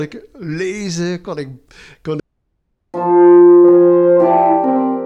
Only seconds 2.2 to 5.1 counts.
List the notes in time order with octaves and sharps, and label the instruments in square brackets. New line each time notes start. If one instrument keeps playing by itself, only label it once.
[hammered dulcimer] F3 F4 C5
[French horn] C5 [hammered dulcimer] G#5 A#5
[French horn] E4 [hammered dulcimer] G4 D5 A5
[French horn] C4 [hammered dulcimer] A#4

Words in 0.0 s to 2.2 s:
ik lezen, kon ik, kon